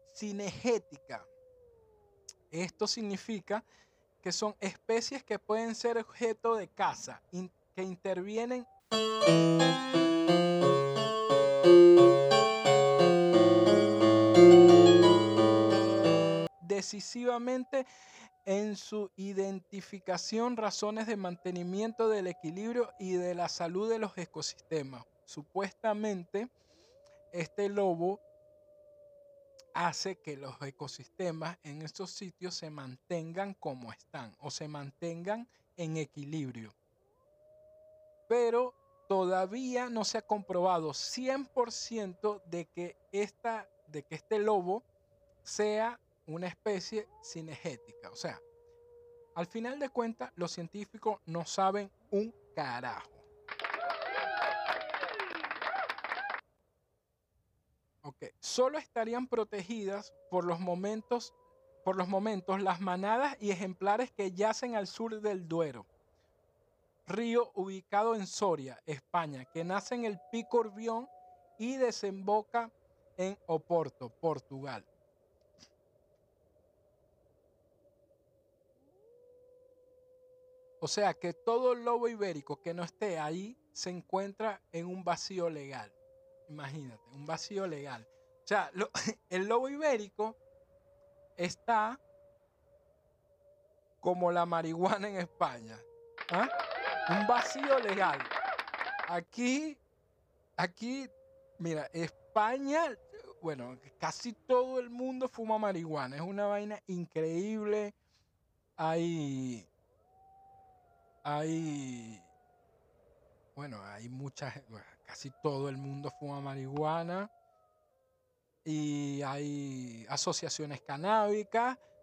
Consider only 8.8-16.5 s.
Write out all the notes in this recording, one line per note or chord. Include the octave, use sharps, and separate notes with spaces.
A3 E5
D5
E3 D#5
C4 G#5
E3
F3
C#3
A3
C#3
F3
C#3
A3 G5
C#3 F#5
F3
A2
G#3
A2
F3 F5
F#5
A2 F5
G#5
G#3 B5
A2
G3
E3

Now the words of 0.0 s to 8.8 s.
cinegética. Esto significa que son especies que pueden ser objeto de caza, que intervienen